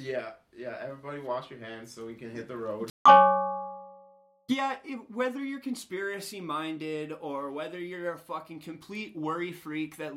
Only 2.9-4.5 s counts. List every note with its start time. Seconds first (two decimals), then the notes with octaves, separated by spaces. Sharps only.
3.05 C#5 G#5 C#6 D6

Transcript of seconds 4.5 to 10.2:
Yeah, if, whether you're conspiracy minded or whether you're a fucking complete worry freak that